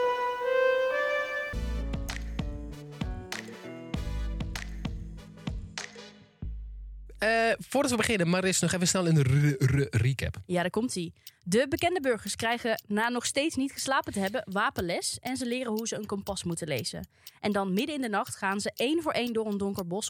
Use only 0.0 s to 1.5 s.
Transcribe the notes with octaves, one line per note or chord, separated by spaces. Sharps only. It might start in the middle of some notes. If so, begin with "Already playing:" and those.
Already playing: B4
C5
D5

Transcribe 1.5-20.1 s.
Eh, voordat we beginnen, Maris, nog even snel een re- re- recap. Ja, daar komt ie. De bekende burgers krijgen na nog steeds niet geslapen te hebben wapenles en ze leren hoe ze een kompas moeten lezen. En dan midden in de nacht gaan ze één voor één door een donker bos